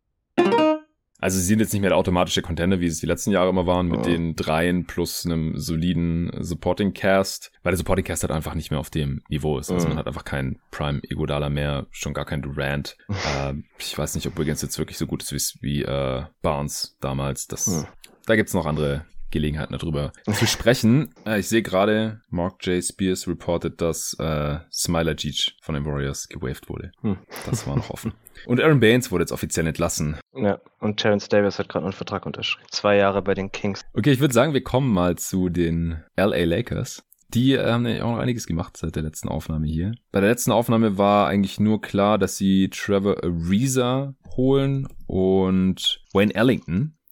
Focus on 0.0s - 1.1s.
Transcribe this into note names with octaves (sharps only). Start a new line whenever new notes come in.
F4
G3
A#4
D#4